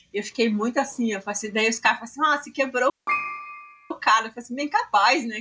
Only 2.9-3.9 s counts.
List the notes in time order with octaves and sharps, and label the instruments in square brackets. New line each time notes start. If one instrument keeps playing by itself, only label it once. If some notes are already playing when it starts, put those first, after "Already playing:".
[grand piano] D6 C7 D#7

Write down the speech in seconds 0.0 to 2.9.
Eu fiquei muito assim, eu falei assim, daí os caras falaram assim, ah, você quebrou